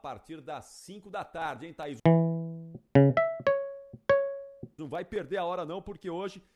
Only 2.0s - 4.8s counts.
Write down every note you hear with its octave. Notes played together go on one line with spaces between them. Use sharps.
E3
C#3
E5
C#5
C#5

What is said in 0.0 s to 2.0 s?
partir das 5 da tarde, hein, Thaís?